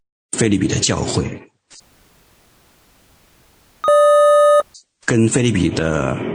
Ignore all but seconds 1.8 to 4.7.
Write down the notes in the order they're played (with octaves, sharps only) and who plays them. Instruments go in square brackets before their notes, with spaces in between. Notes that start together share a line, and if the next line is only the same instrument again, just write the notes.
[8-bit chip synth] D5 D#6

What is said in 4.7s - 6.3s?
跟腓立比的